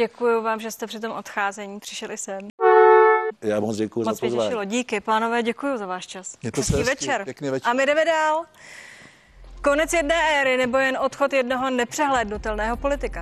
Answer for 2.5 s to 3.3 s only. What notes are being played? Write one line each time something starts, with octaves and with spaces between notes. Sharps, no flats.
F#4 A4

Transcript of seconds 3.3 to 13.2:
Já moc děkuji Moc za pozvání. Díky, pánové, děkuji za váš čas. Hezký hezky. večer. Pěkný večer. A my jdeme dál. Konec jedné éry nebo jen odchod jednoho nepřehlédnutelného politika.